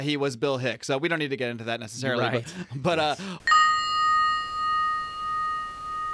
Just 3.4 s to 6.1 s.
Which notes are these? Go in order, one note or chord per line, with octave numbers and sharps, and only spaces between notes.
D#6 A#6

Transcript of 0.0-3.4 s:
he was Bill Hicks. So we don't need to get into that necessarily. Right. But, but uh,